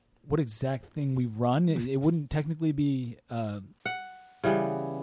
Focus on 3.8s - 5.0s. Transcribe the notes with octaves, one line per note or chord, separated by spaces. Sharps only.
F#5
C#3 E3 G3 B3